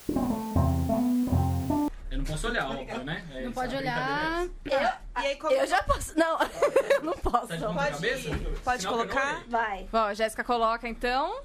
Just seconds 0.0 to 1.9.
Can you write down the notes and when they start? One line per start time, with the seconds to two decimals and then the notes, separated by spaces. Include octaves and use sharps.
0.09 D4
0.16 C4
0.22 B3
0.30 A3
0.55 E2 C3 C4
0.89 A3
0.93 B3
1.27 B3
1.31 F2 C3 C4
1.70 D4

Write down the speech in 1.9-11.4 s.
Eu não posso olhar, óbvio, né? É Não isso, pode olhar. brincadeira E aí, como... Eu já posso. Não, eu não posso. é. Tá Pode. Pode Sinal eu colocar? Vai. Bom, a Jéssica coloca então.